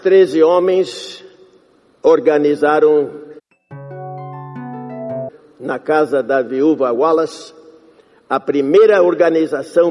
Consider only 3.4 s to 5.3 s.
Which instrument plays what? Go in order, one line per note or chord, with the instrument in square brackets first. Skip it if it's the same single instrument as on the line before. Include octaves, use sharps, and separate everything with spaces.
[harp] E7
C#3
F#4
C6
A5
B3
A4
E5
C3